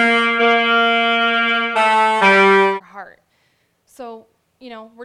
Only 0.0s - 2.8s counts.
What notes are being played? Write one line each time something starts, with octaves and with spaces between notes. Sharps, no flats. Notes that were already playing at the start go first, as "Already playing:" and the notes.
Already playing: A#3
A#3
A3
G3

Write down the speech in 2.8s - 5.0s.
heart. So, you know, we're